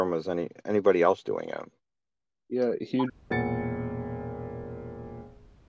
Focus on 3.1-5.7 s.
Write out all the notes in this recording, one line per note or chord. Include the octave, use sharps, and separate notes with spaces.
E1 A#2 F#5 A6 C#7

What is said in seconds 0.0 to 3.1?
him as any anybody else doing it. Yeah, Hugh